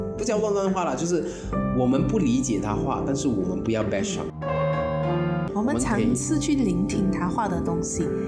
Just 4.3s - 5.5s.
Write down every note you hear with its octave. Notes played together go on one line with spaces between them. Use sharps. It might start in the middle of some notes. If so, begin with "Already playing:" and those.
Already playing: D#2
D#2 C#5
C5
C#5
D#2 C#5
F3 F4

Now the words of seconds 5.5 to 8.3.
我们尝试去聆听他画的东西，